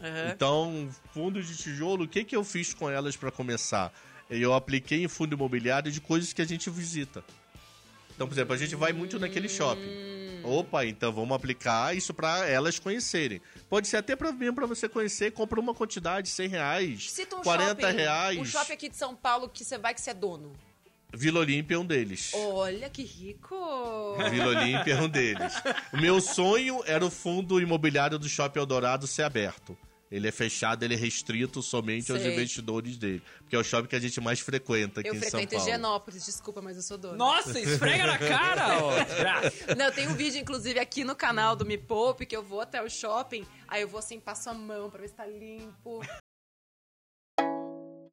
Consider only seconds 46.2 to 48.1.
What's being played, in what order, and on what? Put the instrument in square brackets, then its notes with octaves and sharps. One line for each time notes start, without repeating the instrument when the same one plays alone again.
[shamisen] E3 C#4 G#5